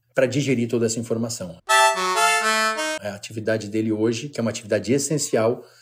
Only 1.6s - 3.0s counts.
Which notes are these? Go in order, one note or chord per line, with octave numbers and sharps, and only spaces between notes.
G4 E5 A5
F#3
A4 F5
A3
D#4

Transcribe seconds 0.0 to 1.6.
para digerir toda essa informação.